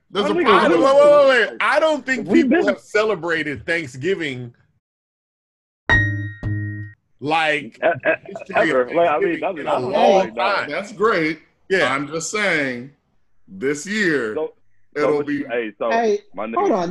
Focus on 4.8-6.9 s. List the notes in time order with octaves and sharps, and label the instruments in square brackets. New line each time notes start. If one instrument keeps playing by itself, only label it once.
[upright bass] G#2 D4 [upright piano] A#6
[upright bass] G#2